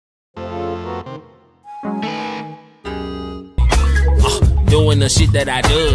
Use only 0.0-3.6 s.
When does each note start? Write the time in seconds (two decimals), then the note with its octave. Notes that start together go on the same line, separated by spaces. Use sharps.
0.37 F2 C3 F3 A3
0.50 C#3 F4 A4
0.84 B3 F#4 A#4
1.06 C3 D#3
1.65 G#5
1.83 F#3 G#3 C#4
2.03 D#3 A3 B4
2.85 C#2 F#2 B2 G#3 G4 G#4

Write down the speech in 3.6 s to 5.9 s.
Uh, doing the shit that I do.